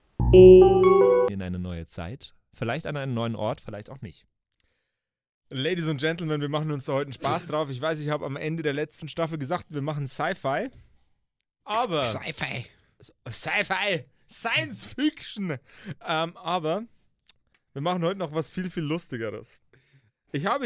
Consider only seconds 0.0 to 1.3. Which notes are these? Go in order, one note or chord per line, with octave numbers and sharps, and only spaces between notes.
A#1
F#3
G4
C#6
B4